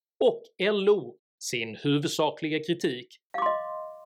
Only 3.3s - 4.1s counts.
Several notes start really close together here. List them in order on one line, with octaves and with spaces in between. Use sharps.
F5 D6 C6 D#5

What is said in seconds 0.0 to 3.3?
och LO sin huvudsakliga kritik